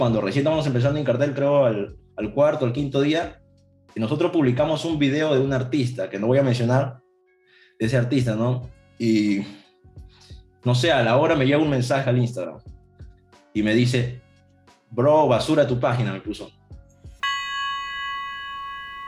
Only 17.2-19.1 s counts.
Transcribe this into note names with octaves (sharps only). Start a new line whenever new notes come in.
C#6 G#6 B6 F#7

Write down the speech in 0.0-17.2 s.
cuando recién estábamos empezando en cartel, creo al, cuarto, al quinto día, nosotros publicamos un video de un artista, que no voy a mencionar, de ese artista, ¿no? Y no sé, a la hora me llega un mensaje al Instagram y me dice, bro, basura tu página, me puso.